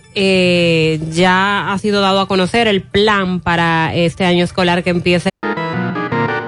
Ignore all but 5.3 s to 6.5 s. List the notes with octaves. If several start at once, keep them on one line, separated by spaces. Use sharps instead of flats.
G#3 D#4 F4 A4 A#4
E3 B4 B5
B2 F3 F#3
D4 D#4 G#4
A#2 D3 A#3 C4 F4 A#4
F#4 A4 A#4 D5 G5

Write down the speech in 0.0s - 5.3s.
eh, ya ha sido dado a conocer el plan para este año escolar que empieza